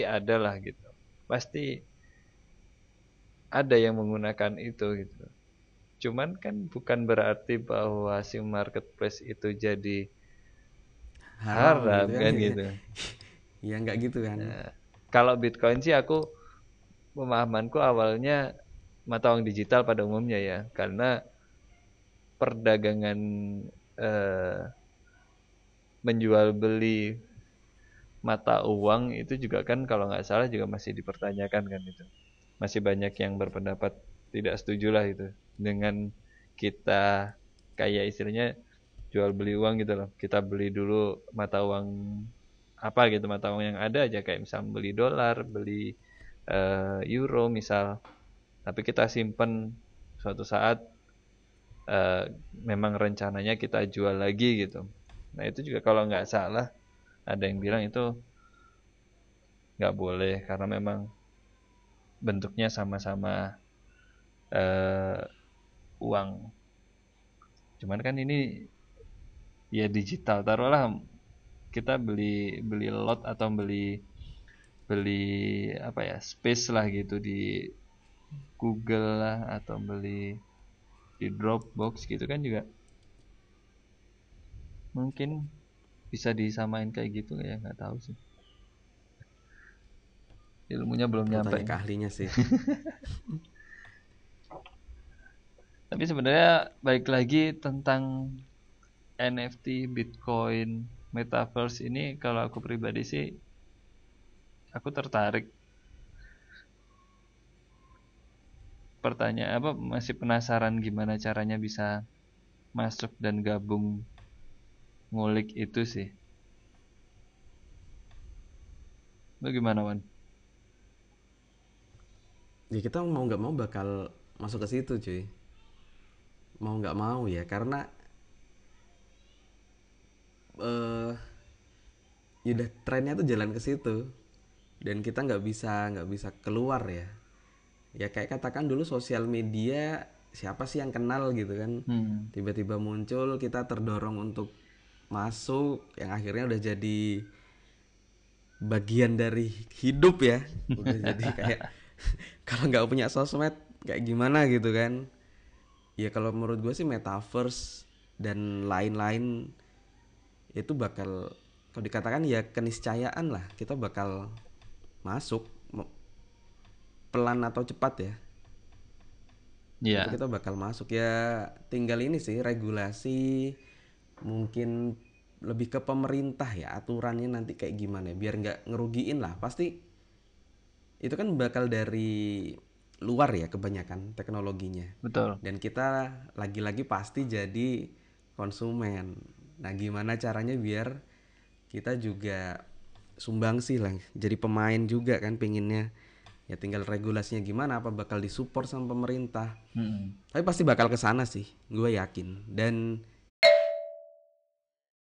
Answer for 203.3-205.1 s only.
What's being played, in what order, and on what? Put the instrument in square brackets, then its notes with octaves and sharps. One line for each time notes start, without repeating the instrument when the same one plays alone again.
[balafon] D5 E5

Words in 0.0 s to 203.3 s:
ada lah gitu. Pasti ada yang menggunakan itu gitu. Cuman kan bukan berarti bahwa si marketplace itu jadi haram, haram gitu kan, kan gitu. Ya nggak gitu kan. Nah, kalau Bitcoin sih aku pemahamanku awalnya mata uang digital pada umumnya ya karena perdagangan eh, menjual beli mata uang itu juga kan kalau nggak salah juga masih dipertanyakan kan itu. Masih banyak yang berpendapat tidak setuju lah itu dengan kita kayak istilahnya jual beli uang gitu loh. Kita beli dulu mata uang apa gitu mata uang yang ada aja. Kayak misal beli dolar beli uh, euro misal. Tapi kita simpen suatu saat uh, memang rencananya kita jual lagi gitu. Nah itu juga kalau nggak salah ada yang bilang itu nggak boleh karena memang bentuknya sama-sama uh, uang. Cuman kan ini ya digital taruhlah kita beli beli lot atau beli beli apa ya space lah gitu di Google lah atau beli di Dropbox gitu kan juga. Mungkin bisa disamain kayak gitu ya? Nggak tahu sih. Ilmunya belum nyampe. ke ahlinya sih. Tapi sebenarnya baik lagi tentang NFT Bitcoin metaverse ini kalau aku pribadi sih aku tertarik pertanyaan apa masih penasaran gimana caranya bisa masuk dan gabung ngulik itu sih. Bagaimana Wan? Ya kita mau nggak mau bakal masuk ke situ cuy. Mau nggak mau ya karena uh, ya udah trennya tuh jalan ke situ. Dan kita nggak bisa nggak bisa keluar ya ya kayak katakan dulu sosial media siapa sih yang kenal gitu kan? Hmm. tiba-tiba muncul kita terdorong untuk masuk yang akhirnya udah jadi bagian dari hidup ya. Udah jadi kayak kalau nggak punya sosmed kayak gimana gitu kan? Ya kalau menurut gue sih metaverse dan lain-lain itu bakal kalau dikatakan ya keniscayaan lah kita bakal masuk pelan atau cepat ya Iya. Yeah. Kita bakal masuk ya tinggal ini sih regulasi mungkin lebih ke pemerintah ya aturannya nanti kayak gimana biar nggak ngerugiin lah pasti itu kan bakal dari luar ya kebanyakan teknologinya. Betul. Dan kita lagi-lagi pasti jadi konsumen Nah, gimana caranya biar kita juga sumbang sih lah, jadi pemain juga kan pinginnya. Ya tinggal regulasinya gimana, apa bakal disupport sama pemerintah. Hmm. Tapi pasti bakal ke sana sih, gue yakin. Dan